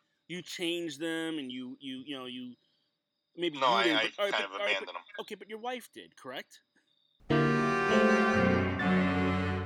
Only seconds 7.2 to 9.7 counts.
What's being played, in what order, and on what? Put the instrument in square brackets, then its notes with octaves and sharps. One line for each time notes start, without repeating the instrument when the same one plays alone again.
[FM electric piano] D3 A#3 E4 [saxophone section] F#3 F4 G4
[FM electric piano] G#3 A3 C5
[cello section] F#2 B2
[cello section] F#2 [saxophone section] D3 [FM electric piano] A6